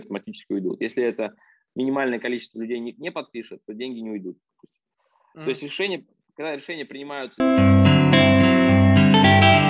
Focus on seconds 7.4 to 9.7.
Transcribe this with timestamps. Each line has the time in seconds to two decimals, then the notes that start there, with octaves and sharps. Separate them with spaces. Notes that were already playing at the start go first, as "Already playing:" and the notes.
Already playing: C4 E4
7.58 G2
7.85 D3 F#3
8.12 G2 C4 E4
8.40 D3
8.43 F#3
8.68 G2
8.96 D3 G3
9.14 A4
9.23 G2 E4 G4
9.42 E4 G4
9.52 D3 G3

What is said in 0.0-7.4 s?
автоматически уйдут. Если это минимальное количество людей не, не подпишет, то деньги не уйдут. Mm-hmm. То есть решение, когда решения принимаются